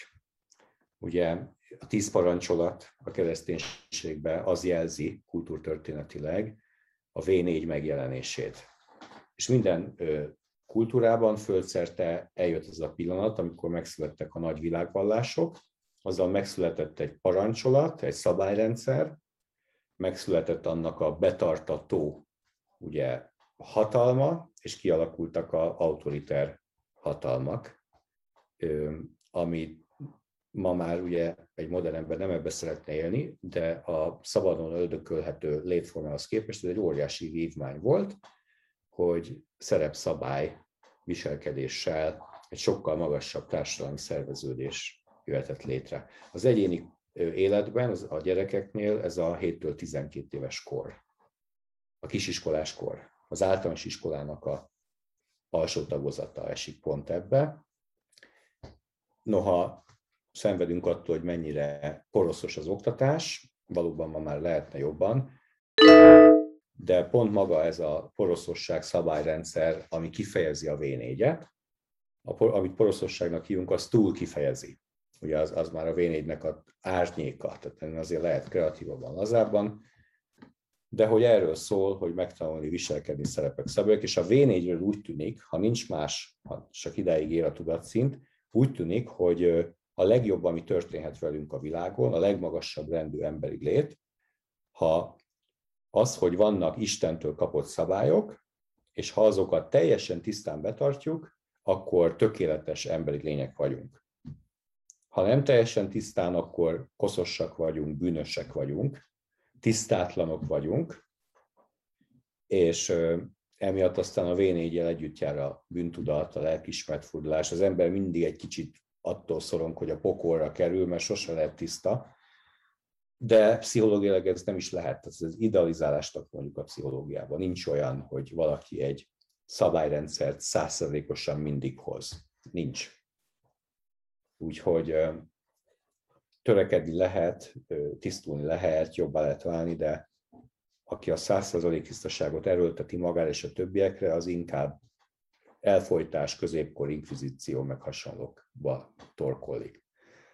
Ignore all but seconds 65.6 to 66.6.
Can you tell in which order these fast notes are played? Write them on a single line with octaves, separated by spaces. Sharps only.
A4 D#4 B4 E5